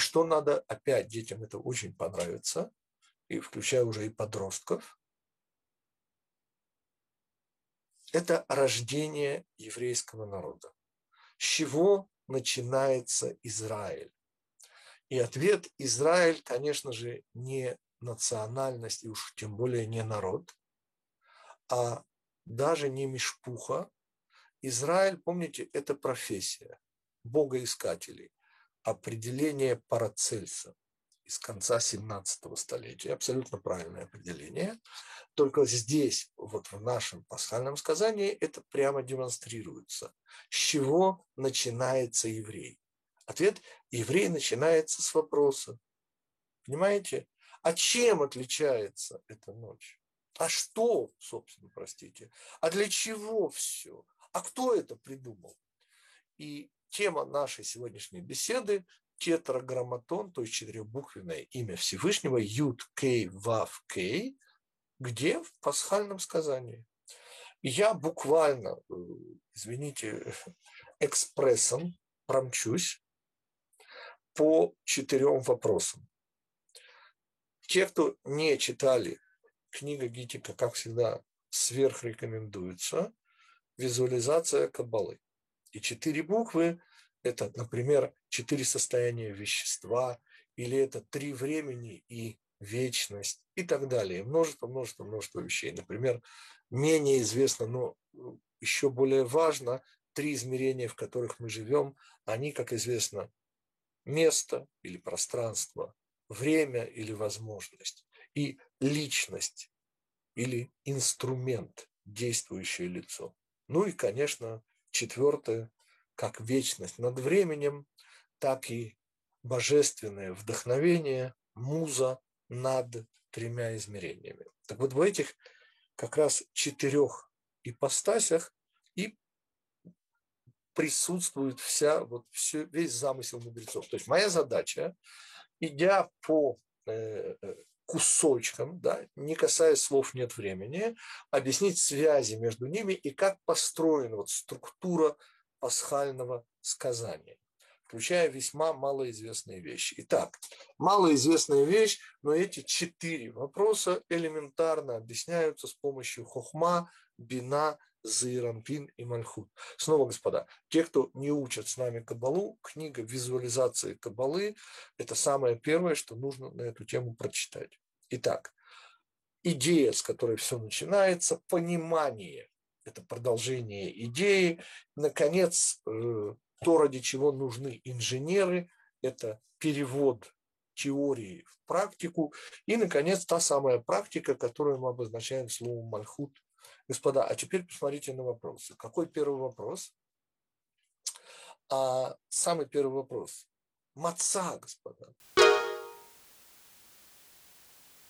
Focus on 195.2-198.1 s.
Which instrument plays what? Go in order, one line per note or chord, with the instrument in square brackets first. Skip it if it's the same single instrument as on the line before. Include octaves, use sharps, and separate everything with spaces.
[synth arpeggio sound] F#4 G#4 A#4 D#5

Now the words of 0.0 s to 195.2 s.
что надо, опять детям это очень понравится, и включая уже и подростков, это рождение еврейского народа. С чего начинается Израиль? И ответ Израиль, конечно же, не национальность, и уж тем более не народ, а даже не мешпуха. Израиль, помните, это профессия богоискателей, определение Парацельса из конца 17 столетия. Абсолютно правильное определение. Только здесь, вот в нашем пасхальном сказании, это прямо демонстрируется. С чего начинается еврей? Ответ– еврей начинается с вопроса. Понимаете? А чем отличается эта ночь? А что, собственно, простите? А для чего все? А кто это придумал? И тема нашей сегодняшней беседы тетраграмматон, то есть четырехбуквенное имя Всевышнего, Юд Кей Вав Кей, где в пасхальном сказании. Я буквально, э, извините, экспрессом промчусь по четырем вопросам. Те, кто не читали книга Гитика, как всегда, сверхрекомендуется, визуализация Каббалы. И четыре буквы это, например, четыре состояния вещества, или это три времени и вечность и так далее. Множество, множество, множество вещей. Например, менее известно, но еще более важно, три измерения, в которых мы живем, они, как известно, место или пространство, время или возможность, и личность или инструмент, действующее лицо. Ну и, конечно, четвертое как вечность над временем, так и божественное вдохновение, муза над тремя измерениями. Так вот в этих как раз четырех ипостасях и присутствует вся, вот все, весь замысел мудрецов. То есть моя задача, идя по э, э, кусочкам, да, не касаясь слов «нет времени», объяснить связи между ними и как построена вот структура пасхального сказания, включая весьма малоизвестные вещи. Итак, малоизвестная вещь, но эти четыре вопроса элементарно объясняются с помощью хохма, бина, Заиранпин и Мальхут. Снова, господа, те, кто не учат с нами Кабалу, книга визуализации Кабалы– это самое первое, что нужно на эту тему прочитать. Итак, идея, с которой все начинается, понимание это продолжение идеи. Наконец, э, то, ради чего нужны инженеры, это перевод теории в практику. И, наконец, та самая практика, которую мы обозначаем словом «мальхут». Господа, а теперь посмотрите на вопросы. Какой первый вопрос? А, самый первый вопрос. Маца, господа.